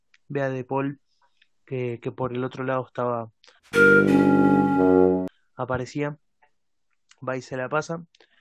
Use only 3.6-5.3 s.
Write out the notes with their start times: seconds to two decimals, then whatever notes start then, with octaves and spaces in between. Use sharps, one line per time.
3.74 G1 A#4
4.07 C#4
4.76 F#2